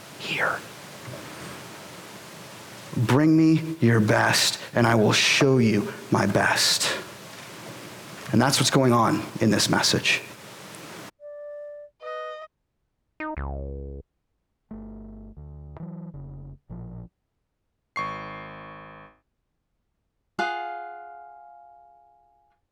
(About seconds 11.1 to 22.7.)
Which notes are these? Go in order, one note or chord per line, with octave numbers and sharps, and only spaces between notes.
D5
B4 D#5
D#4
C#2
G1 A3
D2
E3 F#3
F1 C#3
A1 A#2 F3
G#1 C#6 C7
F4 G#4 F5 F#5